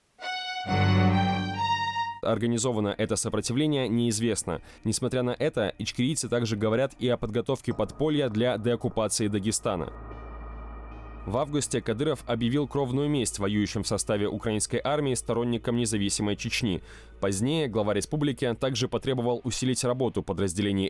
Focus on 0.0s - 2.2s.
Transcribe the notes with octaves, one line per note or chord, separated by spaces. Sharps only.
F#5
G1 G2 D3 F#3 F#5
G5
A#5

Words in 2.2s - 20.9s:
организовано это сопротивление, неизвестно. Несмотря на это, ичкерийцы также говорят и о подготовке подполья для деоккупации Дагестана. В августе Кадыров объявил кровную месть воюющим в составе украинской армии сторонникам независимой Чечни. Позднее глава республики также потребовал усилить работу подразделений